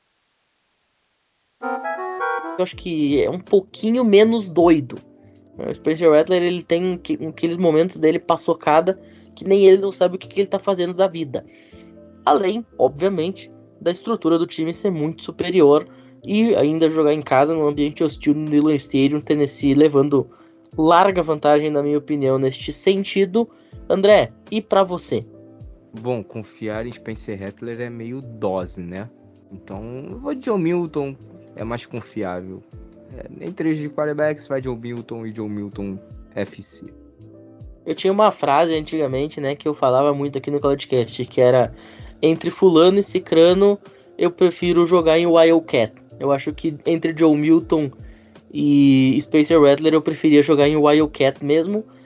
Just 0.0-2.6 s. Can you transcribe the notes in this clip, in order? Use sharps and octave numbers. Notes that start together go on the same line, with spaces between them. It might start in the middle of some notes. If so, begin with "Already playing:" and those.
B3 C4 A#4
E5 G#5
F#4
A#4 B4 G5 C#6
E4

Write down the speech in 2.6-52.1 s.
eu acho que é um pouquinho menos doido. O Spencer Rattler, ele tem aqueles momentos dele paçocada que nem ele não sabe o que, que ele tá fazendo da vida. Além, obviamente, da estrutura do time ser muito superior e ainda jogar em casa num ambiente hostil no Neyland Stadium, Tennessee levando larga vantagem, na minha opinião, neste sentido. André, e para você? Bom, confiar em Spencer Rattler é meio dose, né? Então, vou de John Milton, é mais confiável. É, entre os de quarterbacks, vai John Milton e John Milton FC. Eu tinha uma frase antigamente, né, que eu falava muito aqui no podcast, que era entre fulano e cicrano, eu prefiro jogar em Wildcat. Eu acho que entre Joe Milton e Spencer Rattler eu preferia jogar em Wildcat mesmo.